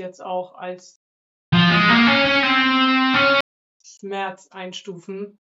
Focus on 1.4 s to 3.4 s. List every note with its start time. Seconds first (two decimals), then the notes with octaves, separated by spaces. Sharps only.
1.53 F3
1.70 G#3
1.89 A#3
2.06 C#4
2.24 C#4
2.43 C4
3.14 C#4